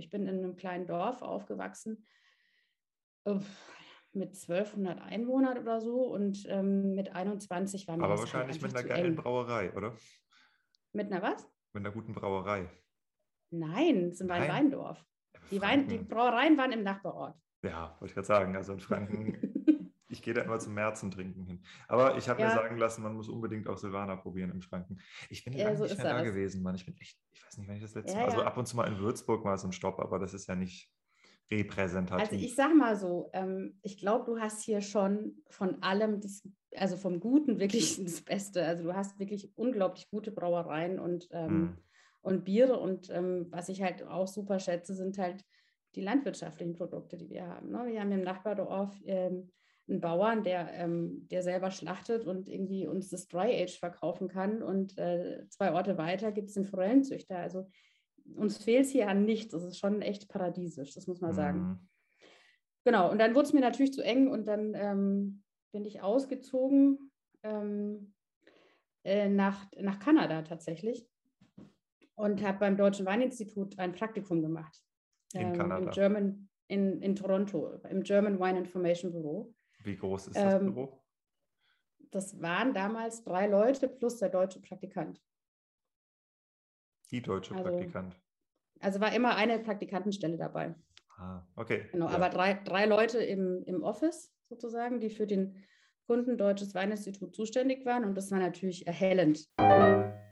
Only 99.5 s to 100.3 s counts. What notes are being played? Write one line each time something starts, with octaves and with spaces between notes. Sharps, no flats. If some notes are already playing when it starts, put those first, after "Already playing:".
G#2 G5
D5
G3
D#5